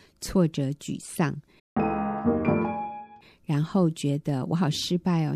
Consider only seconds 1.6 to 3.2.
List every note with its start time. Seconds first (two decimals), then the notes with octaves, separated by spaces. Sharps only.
1.77 C#2 E3 A4 D#7
2.24 F#1 D#2 A#3 D#4
2.45 G2 F3 A3 D7
2.65 G#5